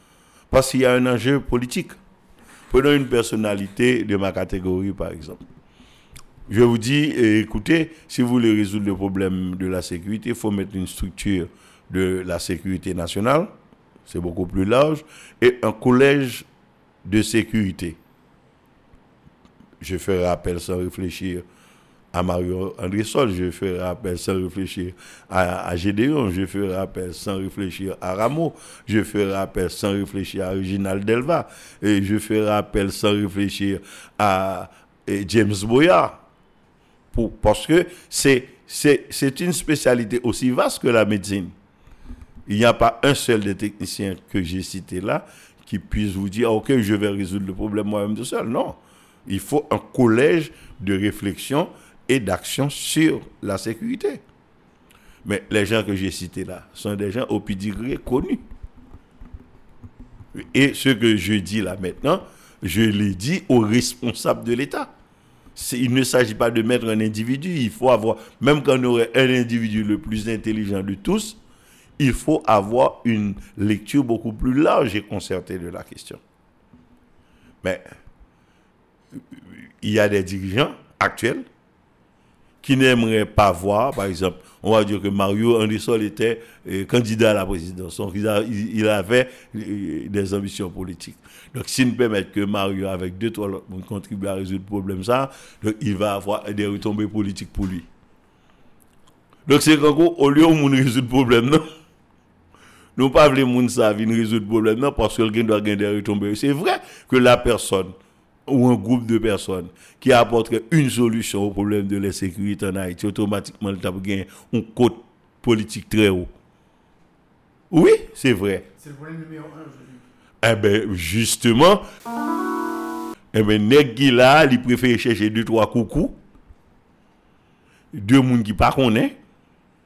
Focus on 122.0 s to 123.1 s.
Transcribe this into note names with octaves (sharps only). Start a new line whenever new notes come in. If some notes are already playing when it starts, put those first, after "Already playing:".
A#3
D4
E4
F#4